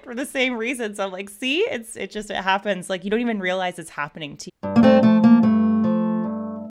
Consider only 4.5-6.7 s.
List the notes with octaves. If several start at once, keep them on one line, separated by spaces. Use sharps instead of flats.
G2
A#3
A3 C4
F3 A3
A#3
G2 A3
F3
G2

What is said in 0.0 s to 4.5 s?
for the same reason. So I'm like, see, it's it just it happens. Like you don't even realize it's happening to